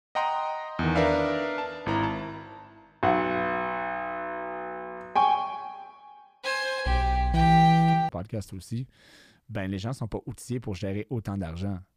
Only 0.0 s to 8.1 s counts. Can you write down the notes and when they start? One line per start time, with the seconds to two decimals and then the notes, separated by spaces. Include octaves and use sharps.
0.15 D#5 F#5 G5 A#5 C6 D#6
0.79 E2 D#3
0.95 D4 A#4 B4 D5 E5 F5
1.58 A5
1.86 G#1 E4 A#5
2.03 A5
3.03 B1 F#5
5.15 G5 G#5 C#6
6.43 C5 G#5
6.86 B1 G4
7.34 E3 G4 G5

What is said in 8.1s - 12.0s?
podcast aussi, ben les gens ne sont pas outillés pour gérer autant d'argent.